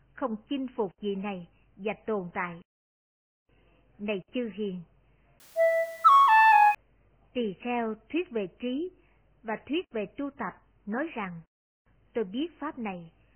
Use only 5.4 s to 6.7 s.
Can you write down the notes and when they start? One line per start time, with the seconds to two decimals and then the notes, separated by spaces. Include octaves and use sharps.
5.57 E5
6.05 E6
6.09 C#6
6.28 A5
6.52 G#5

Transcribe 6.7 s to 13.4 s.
tỳ kheo thuyết về trí và thuyết về tu tập nói rằng, tôi biết pháp này,